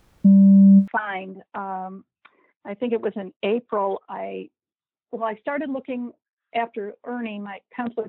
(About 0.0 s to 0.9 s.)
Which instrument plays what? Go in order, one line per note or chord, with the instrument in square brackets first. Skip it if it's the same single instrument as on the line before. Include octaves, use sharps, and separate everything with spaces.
[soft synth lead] G3